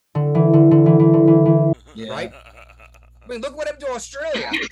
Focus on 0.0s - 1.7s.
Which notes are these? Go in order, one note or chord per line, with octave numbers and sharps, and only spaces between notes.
D3
E3
D3
D3
E3
E3
D3
E3
E3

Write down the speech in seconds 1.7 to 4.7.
Yeah, Right? I mean, look what happened to Australia.